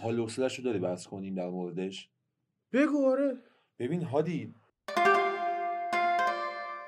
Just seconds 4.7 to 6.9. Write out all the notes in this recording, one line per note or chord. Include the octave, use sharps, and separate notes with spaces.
D5
F4 F5
G4 G5
F4 F5
F4 F5
C5
D5